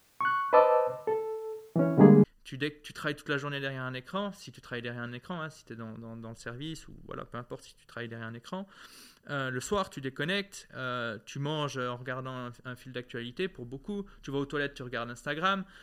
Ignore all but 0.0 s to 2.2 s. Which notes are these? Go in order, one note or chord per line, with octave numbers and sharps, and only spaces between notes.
C#6 F#6
B4 C5 D#5 A5 D6 E6
A4
E3 C#4
D3 G3 G#3 A#3 G#4